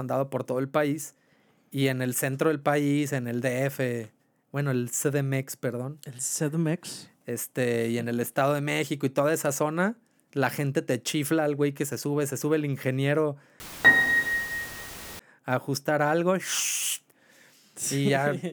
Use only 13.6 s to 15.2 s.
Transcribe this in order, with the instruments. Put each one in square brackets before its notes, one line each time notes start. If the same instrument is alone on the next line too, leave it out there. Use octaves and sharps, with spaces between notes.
[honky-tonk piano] A#6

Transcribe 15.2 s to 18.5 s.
a ajustar algo y ya